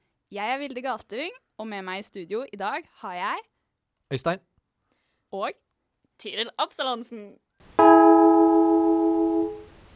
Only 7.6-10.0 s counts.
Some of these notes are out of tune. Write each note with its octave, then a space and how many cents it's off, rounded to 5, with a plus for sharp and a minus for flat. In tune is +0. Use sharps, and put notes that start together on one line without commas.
E4 +0 G#4 +45 G#5 -25